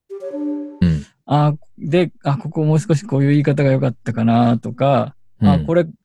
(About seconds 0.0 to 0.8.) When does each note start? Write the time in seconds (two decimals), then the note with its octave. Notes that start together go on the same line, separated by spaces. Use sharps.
0.10 G4
0.21 C#5
0.32 D4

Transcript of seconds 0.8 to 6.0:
うん。ああ、で、あ、ここもう少しこういう言い方が良かったかなとか、あ、これ、れ、